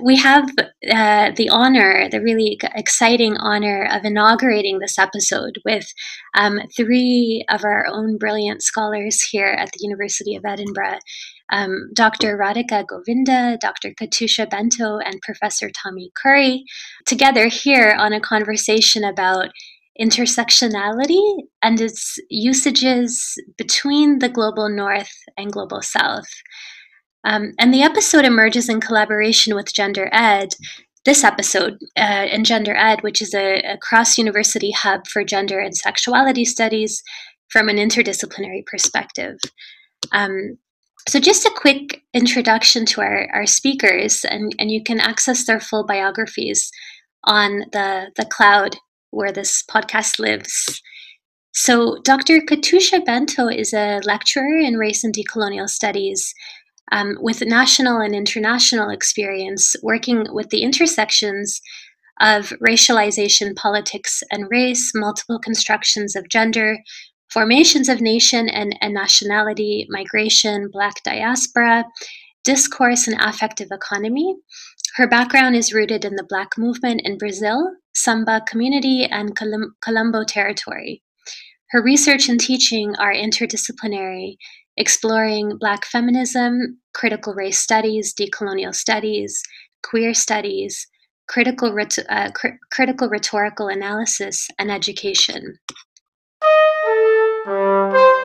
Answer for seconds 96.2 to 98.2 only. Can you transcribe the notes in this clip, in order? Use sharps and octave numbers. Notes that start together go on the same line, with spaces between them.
D#5
A4
G3
C5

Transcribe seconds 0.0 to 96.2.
we have uh, the honor, the really exciting honor of inaugurating this episode with um, three of our own brilliant scholars here at the University of Edinburgh um, Dr. Radhika Govinda, Dr. Katucha Bento, and Professor Tommy Curry together here on a conversation about intersectionality and its usages between the global north and global south. Um, and the episode emerges in collaboration with Gender Ed. This episode uh, in Gender Ed, which is a, a cross university hub for gender and sexuality studies from an interdisciplinary perspective. Um, so, just a quick introduction to our, our speakers, and, and you can access their full biographies on the, the cloud where this podcast lives. So, Dr. Katucha Bento is a lecturer in race and decolonial studies um, with national and international experience working with the intersections of racialization, politics, and race, multiple constructions of gender, formations of nation and, and nationality, migration, Black diaspora, discourse, and affective economy. Her background is rooted in the Black movement in Brazil, Samba community, and quilombo territory. Her research and teaching are interdisciplinary, exploring Black feminism, critical race studies, decolonial studies, queer studies, critical, uh, cr- critical rhetorical analysis, and education.